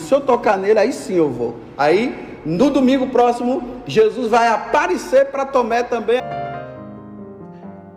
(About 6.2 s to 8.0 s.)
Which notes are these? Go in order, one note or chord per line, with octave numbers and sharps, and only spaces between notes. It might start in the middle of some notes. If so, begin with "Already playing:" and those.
Already playing: D2 G3 A#3 C5 D5 D#5 F5
C3 D5 F5
F5
A#3 C5 D#5
G#2
G#2
G3
F3
G2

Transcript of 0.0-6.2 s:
Se eu tocar nele, aí sim eu vou. Aí, no domingo próximo, Jesus vai aparecer para Tomé também.